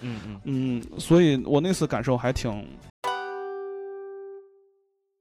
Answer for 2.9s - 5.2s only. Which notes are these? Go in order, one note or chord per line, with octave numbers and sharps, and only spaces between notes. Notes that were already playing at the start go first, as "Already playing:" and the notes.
B3 G4 F#5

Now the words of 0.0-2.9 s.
嗯嗯嗯，所以我那次感受还挺，